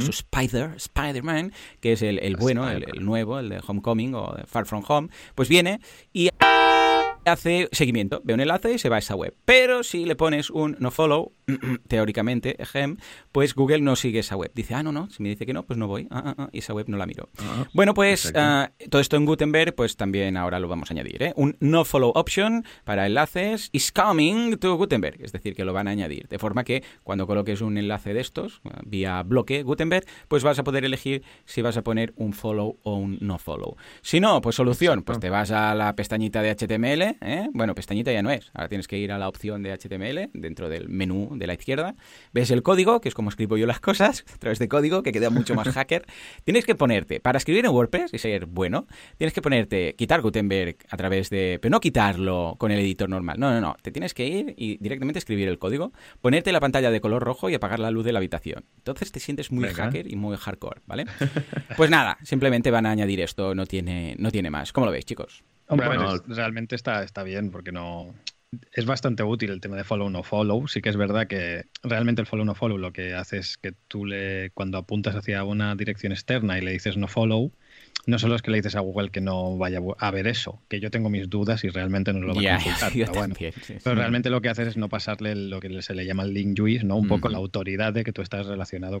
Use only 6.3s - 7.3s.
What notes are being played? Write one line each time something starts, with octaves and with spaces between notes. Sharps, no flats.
E4 G4 A#4 G5